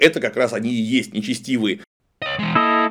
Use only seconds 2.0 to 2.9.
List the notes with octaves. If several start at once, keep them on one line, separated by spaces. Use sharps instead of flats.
C#5 D#5
E3 G#3
A#3 E4 A4 D#5